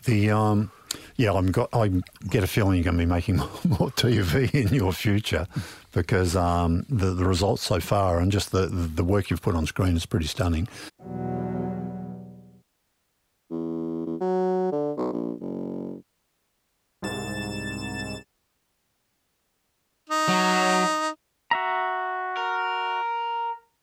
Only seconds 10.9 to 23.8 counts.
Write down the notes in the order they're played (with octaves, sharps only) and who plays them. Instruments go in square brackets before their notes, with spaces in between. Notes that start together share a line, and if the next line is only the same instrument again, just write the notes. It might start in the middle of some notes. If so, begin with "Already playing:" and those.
[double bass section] E2 B2 F#3 G3
[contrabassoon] E2
E2
F#3
D3
B1
A#1
F#1
[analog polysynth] C2 G#2 A6 E7
[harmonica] D#4
[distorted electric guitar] F#3
[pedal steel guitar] F#4 E5 A#5
[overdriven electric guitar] A#4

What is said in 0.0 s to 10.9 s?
The um, yeah, I'm got. I get a feeling you're going to be making more, TV in your future because um, the the results so far and just the the work you've put on screen is pretty stunning.